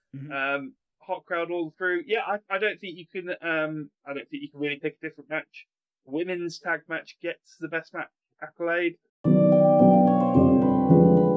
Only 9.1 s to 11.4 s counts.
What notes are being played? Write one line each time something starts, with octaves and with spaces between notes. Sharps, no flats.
D#3 F#3 B3 D5
G5
B2 F#3 B3 D4 G5
F5
C#5
C5
F2 D3 G3 C5
B4
D3 F3 G#3 B4
B4